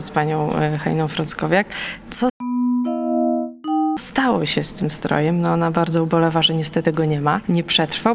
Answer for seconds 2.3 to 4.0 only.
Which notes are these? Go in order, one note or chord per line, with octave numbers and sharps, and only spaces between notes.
B3
B3 E4 D#5 F5
D#4 G5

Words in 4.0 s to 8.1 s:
stało się z tym strojem? No ona bardzo ubolewa, że niestety go nie ma. Nie przetrwał,